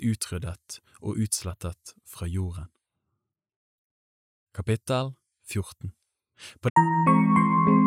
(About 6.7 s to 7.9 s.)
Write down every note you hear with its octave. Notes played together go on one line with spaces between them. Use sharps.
E3 A#5
G#3 C4 C#6
E3 C6
G#3 C4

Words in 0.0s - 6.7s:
utryddet og utslettet fra jorden. Kapittel 14 På